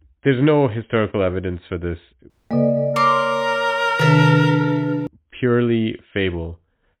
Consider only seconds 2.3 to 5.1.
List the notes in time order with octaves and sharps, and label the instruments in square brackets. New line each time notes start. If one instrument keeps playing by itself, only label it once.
[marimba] C#3 A#3 [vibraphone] A4 D5 D#5
[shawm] A#4 [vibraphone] C#5 [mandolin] C6 D6
[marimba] C3 D#3 [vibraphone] D4 G#4 B4 [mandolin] A4 E5